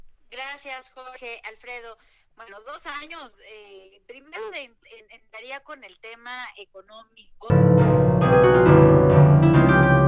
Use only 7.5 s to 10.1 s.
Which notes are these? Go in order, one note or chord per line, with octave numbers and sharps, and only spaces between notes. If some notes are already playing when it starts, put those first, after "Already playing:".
Already playing: A1 G#2 C#3 F3 A4 B4
B1 A#2 F3 A#3
B1 B2 G3 C4 G#4
G#4
F#4
F4
F#1 F#2 D3 G3 B3 E4
F1 F2 D3
E4
C#2 C#3 F3 G#3 C4 F4
G4
G4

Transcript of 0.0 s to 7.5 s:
Gracias, Jorge. Alfredo, bueno, dos años. Eh, primero entraría con el tema económico.